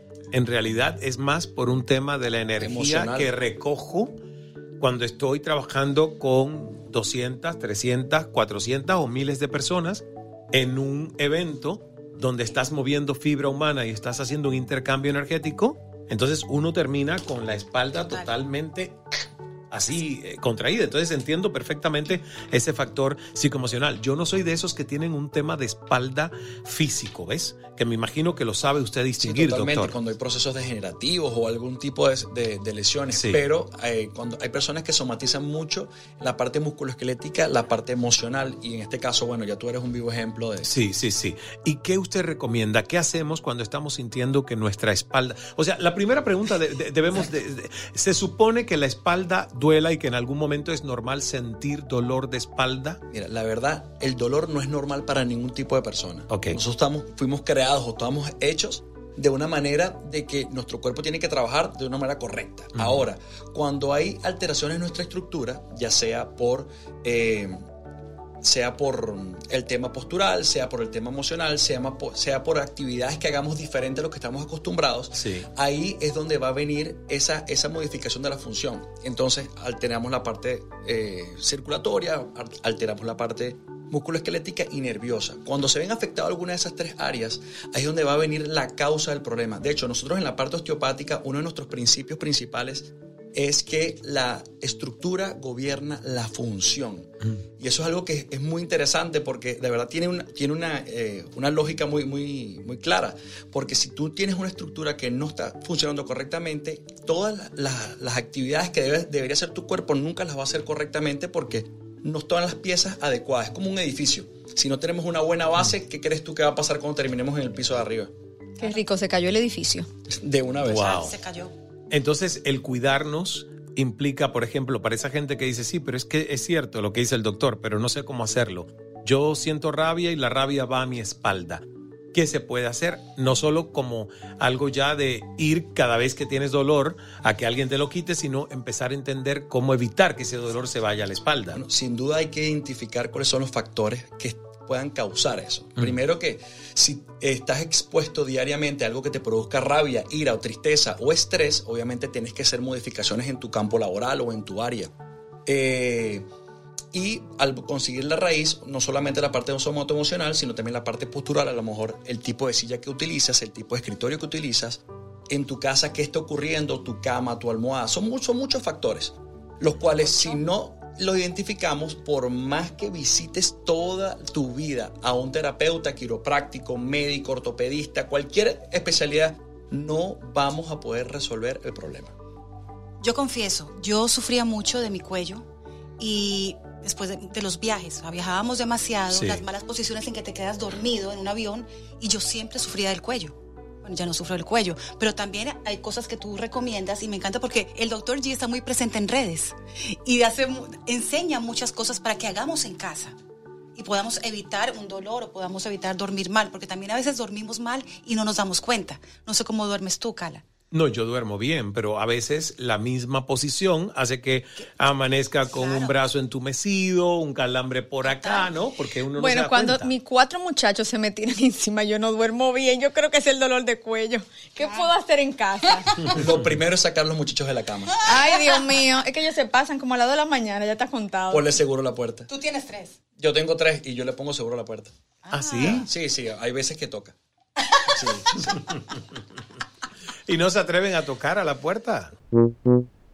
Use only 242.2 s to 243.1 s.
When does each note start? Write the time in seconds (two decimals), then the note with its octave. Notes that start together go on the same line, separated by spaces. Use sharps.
242.33 A#2
242.66 B2